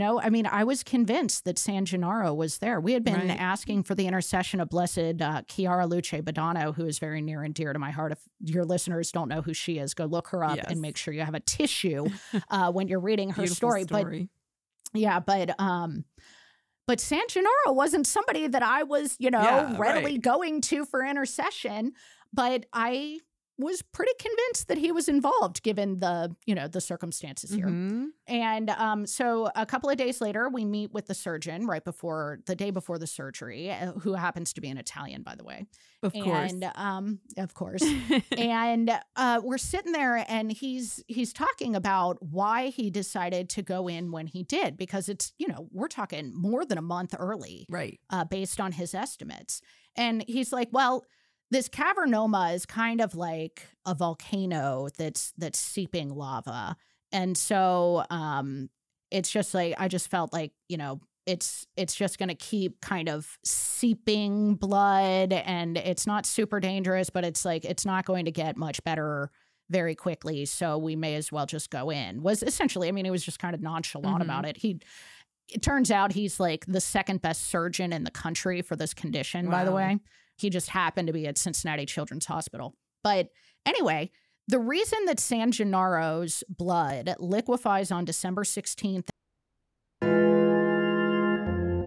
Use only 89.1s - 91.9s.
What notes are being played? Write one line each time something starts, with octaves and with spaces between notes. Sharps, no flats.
E3 G#3 F4 B4
F2 F3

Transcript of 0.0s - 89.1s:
know, I mean, I was convinced that San Gennaro was there. We had been Right. asking for the intercession of Blessed uh, Chiara Luce Badano, who is very near and dear to my heart. If your listeners don't know who she is, go look her up Yes. and make sure you have a tissue uh, when you're reading her Beautiful story. But yeah, but um but San Gennaro wasn't somebody that I was, you know, Yeah, readily right. going to for intercession, but I was pretty convinced that he was involved given the, you know, the circumstances here. Mhm. And um, so a couple of days later, we meet with the surgeon right before the day before the surgery, uh, who happens to be an Italian, by the way. Of course. And um, of course. and uh, we're sitting there, and he's he's talking about why he decided to go in when he did, because it's you know we're talking more than a month early, right. uh, based on his estimates. And he's like, well. This cavernoma is kind of like a volcano that's that's seeping lava, and so um, it's just like I just felt like you know it's it's just going to keep kind of seeping blood and it's not super dangerous but it's like it's not going to get much better very quickly. So we may as well just go in. Was essentially i mean he was just kind of nonchalant Mhm. about it. He it turns out he's like the second best surgeon in the country for this condition by the way he just happened to be at cincinnati children's hospital but anyway the reason that San Gennaro's blood liquefies on December 16th